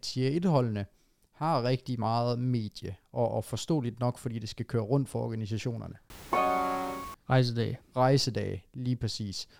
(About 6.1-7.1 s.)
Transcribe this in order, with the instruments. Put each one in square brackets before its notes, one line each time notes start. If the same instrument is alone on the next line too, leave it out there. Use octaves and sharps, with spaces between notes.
[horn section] F#3 G3 C#4 [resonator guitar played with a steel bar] A4 C#5 D#5 [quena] F#5 [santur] C#6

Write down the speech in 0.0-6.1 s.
tier 1-holdene har rigtig meget medie, og, og forståeligt nok, fordi det skal køre rundt for organisationerne.